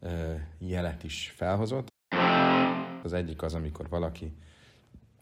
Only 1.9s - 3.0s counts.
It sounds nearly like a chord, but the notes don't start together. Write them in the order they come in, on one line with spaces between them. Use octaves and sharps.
F2 A2 C3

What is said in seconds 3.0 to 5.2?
Az egyik az, amikor valaki